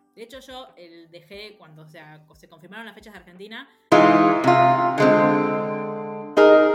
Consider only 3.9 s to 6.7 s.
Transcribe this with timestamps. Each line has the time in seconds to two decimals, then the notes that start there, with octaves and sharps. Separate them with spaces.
3.92 E3 G#3 D#4 F4
4.44 C3 F4
4.98 D3 G#3 C4
6.37 D#4 G#4 A#4